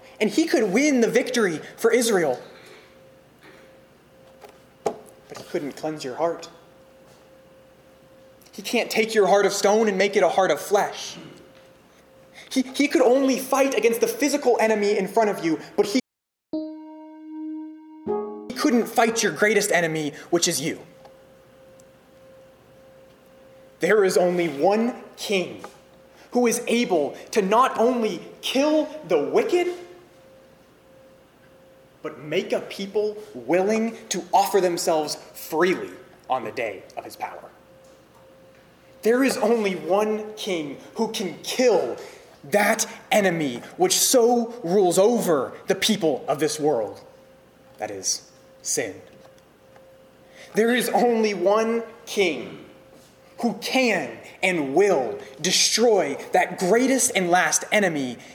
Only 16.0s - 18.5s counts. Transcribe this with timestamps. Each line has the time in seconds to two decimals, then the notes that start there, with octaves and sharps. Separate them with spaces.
16.53 D#4
18.06 A3 F#4 G#4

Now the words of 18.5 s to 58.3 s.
couldn't fight your greatest enemy, which is you. There is only one king who is able to not only kill the wicked, but make a people willing to offer themselves freely on the day of his power. There is only one king who can kill that enemy which so rules over the people of this world that is, sin. There is only one king who can and will destroy that greatest and last enemy,